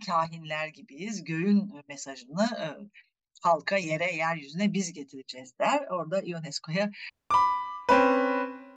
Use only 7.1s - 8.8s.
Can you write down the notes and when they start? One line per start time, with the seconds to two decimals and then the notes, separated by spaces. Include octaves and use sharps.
7.30 B5 D6
7.89 C4 C#4 B4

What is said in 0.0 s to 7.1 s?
kahinler gibiyiz. Göğün mesajını halka, yere, yeryüzüne biz getireceğiz der. Orada UNESCO'ya